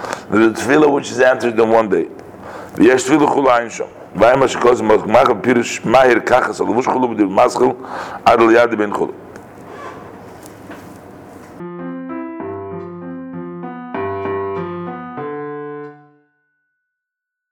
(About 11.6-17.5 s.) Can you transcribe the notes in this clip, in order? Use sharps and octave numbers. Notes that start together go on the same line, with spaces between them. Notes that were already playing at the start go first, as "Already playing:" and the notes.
Already playing: F3
C4
E4
G2
F3
C4
F3
B3
G2
G2
F3
B3
D3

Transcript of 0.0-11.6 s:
There's a tefillah which is answered in one day. Yesh tefillah chulu ayin shom. Vayim ha-shekoz mach pirush mahir kachas al-vush chulu b'dil maschil ad al-yad ben chulu.